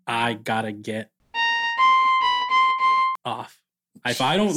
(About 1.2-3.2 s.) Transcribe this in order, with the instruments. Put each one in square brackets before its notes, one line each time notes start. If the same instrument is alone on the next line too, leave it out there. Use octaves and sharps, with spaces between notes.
[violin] A#5
C6
B5
C6
C6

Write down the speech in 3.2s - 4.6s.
off. If I don't